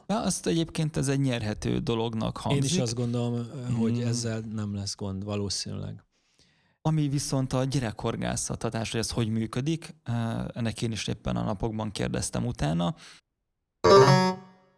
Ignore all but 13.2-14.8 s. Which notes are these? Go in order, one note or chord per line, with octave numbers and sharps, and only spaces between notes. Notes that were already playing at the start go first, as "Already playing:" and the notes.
F2
G3
C3
C#3
F#3